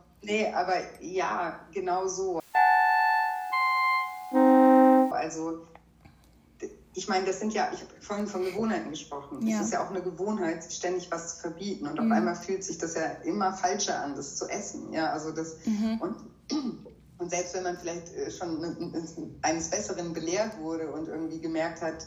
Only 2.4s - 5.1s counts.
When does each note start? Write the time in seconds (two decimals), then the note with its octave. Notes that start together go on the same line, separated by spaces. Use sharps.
2.55 F#5 G#5 A5
3.53 C6
4.34 C4 D#4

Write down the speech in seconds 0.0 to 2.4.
Nee, aber ja, genau so.